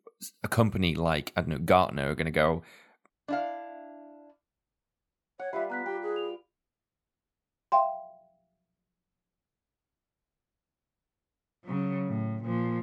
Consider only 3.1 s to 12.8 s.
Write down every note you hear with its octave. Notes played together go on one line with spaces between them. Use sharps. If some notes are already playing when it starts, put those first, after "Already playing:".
D4 E4 F5
C#5 F#5
G3 F4 G4 B4 E5
B3 A#5 F#6 B6
G4 G5
G#4
F7
E5 F5 G5 C6
C#3 F#3
A2
A#2 F3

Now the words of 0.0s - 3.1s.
a company like I don't know Gartner are going to go.